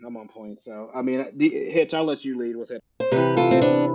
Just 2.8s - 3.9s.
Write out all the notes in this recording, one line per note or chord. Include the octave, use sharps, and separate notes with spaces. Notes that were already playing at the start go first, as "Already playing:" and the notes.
C5
C3 E3 G4 B4
F4 A4
C4
B3 D4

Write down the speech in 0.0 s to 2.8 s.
I'm on point. So I mean, Hitch, I'll let you lead with it.